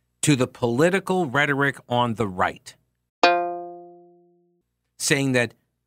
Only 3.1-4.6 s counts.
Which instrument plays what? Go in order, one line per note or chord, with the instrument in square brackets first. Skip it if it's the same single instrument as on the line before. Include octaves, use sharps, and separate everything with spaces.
[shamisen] F3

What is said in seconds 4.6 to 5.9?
saying that